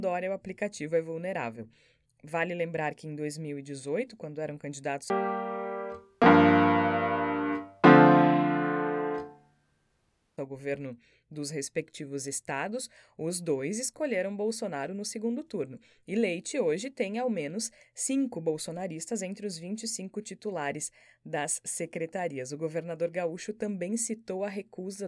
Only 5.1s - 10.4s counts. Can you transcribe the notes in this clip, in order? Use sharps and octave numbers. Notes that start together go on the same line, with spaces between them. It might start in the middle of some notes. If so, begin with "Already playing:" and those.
Already playing: G3 A#3 G4
G2 F3 A#3
D3 F3 A3 C4 F4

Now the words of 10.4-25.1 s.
ao governo dos respectivos estados, os dois escolheram Bolsonaro no segundo turno. E Leite hoje tem ao menos cinco bolsonaristas entre os 25 titulares das secretarias. O governador gaúcho também citou a recusa